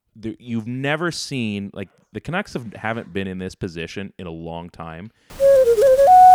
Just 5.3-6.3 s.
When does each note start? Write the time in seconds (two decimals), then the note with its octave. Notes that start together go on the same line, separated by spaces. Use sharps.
5.40 C#5
5.56 C5
5.65 A#4
5.76 G#4
5.82 C#5
5.87 C5
5.97 C#5
6.07 F#5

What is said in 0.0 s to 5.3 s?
the, you've never seen like the Canucks have, haven't been in this position in a long time